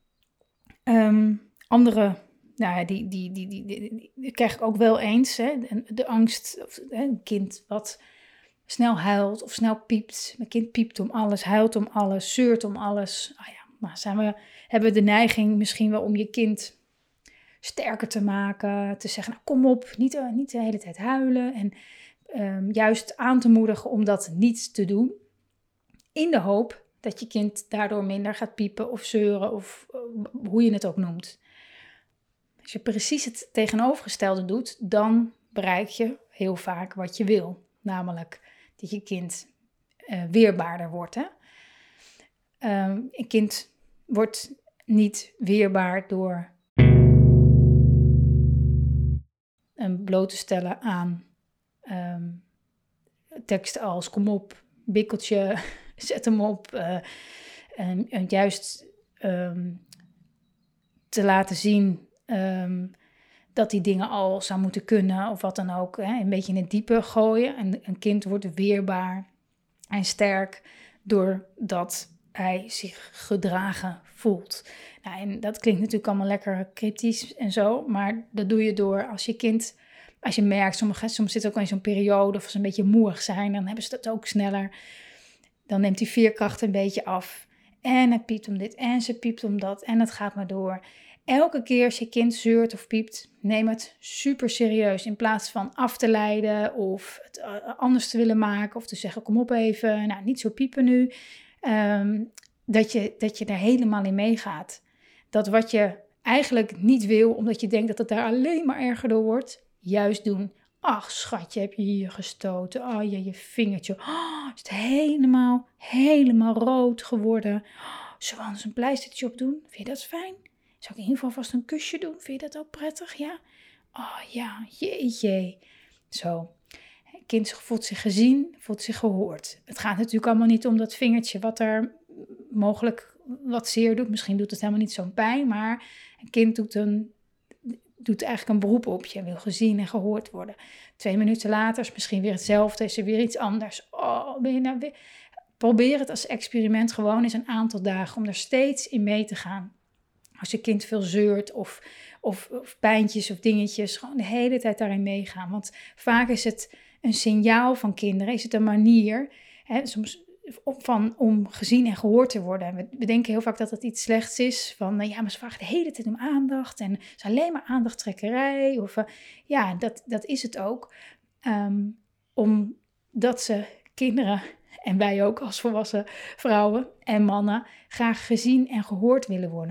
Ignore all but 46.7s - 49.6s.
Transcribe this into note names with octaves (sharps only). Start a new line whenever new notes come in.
D2 B2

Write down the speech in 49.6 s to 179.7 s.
en bloot te stellen aan um, teksten als kom op, bikkeltje, zet hem op. Uh, en, juist um, te laten zien um, dat die dingen al zou moeten kunnen of wat dan ook. Hè, een beetje in het diepe gooien. En een kind wordt weerbaar en sterk doordat hij zich gedragen voelt. Nou, en dat klinkt natuurlijk allemaal lekker cryptisch en zo, maar dat doe je door als je kind, als je merkt, sommige, soms zit ook in zo'n periode of ze een beetje moeig zijn, dan hebben ze dat ook sneller. Dan neemt die veerkracht een beetje af. En het piept om dit en ze piept om dat en het gaat maar door. Elke keer als je kind zeurt of piept, neem het super serieus. In plaats van af te leiden of het eh, anders te willen maken of te zeggen: kom op even, nou niet zo piepen nu. Ehm, dat, je, dat je er helemaal in meegaat. Dat wat je eigenlijk niet wil, omdat je denkt dat het daar alleen maar erger door wordt, juist doen. Ach, schatje, heb je hier gestoten? Oh, je, je vingertje. Oh, is het helemaal, helemaal rood geworden? Oh, zullen we een pleistertje op doen? Vind je dat fijn? Zal ik in ieder geval vast een kusje doen? Vind je dat ook prettig? Ja? Oh ja, jeetje. Zo kind voelt zich gezien, voelt zich gehoord. Het gaat natuurlijk allemaal niet om dat vingertje wat er mogelijk wat zeer doet. Misschien doet het helemaal niet zo'n pijn, maar een kind doet, een, doet eigenlijk een beroep op je. Wil gezien en gehoord worden. Twee minuten later is misschien weer hetzelfde, is er weer iets anders. Oh, ben je nou weer... Probeer het als experiment gewoon eens een aantal dagen om er steeds in mee te gaan. Als je kind veel zeurt of, of, of pijntjes of dingetjes, gewoon de hele tijd daarin meegaan. Want vaak is het een signaal van kinderen? Is het een manier hè, soms van, om gezien en gehoord te worden? We, denken heel vaak dat het iets slechts is. Van nou ja, maar ze vragen de hele tijd om aandacht en het is alleen maar aandachttrekkerij. Of, uh, ja, dat, dat is het ook. Um, omdat ze kinderen en wij ook als volwassen vrouwen en mannen graag gezien en gehoord willen worden.